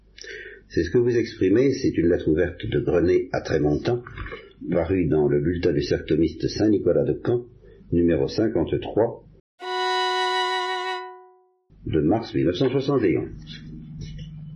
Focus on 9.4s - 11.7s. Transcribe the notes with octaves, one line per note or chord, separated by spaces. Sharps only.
F#4 B5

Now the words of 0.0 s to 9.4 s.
C'est ce que vous exprimez, c'est une lettre ouverte de Grenet à longtemps, parue dans le bulletin du certomiste Saint-Nicolas de Caen, numéro 53